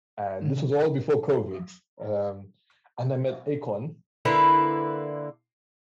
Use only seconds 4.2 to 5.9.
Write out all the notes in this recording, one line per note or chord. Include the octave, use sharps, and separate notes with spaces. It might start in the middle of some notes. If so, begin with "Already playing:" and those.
D3 A#3 E4 B4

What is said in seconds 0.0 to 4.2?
And this was all before COVID. Um, and I met Akon,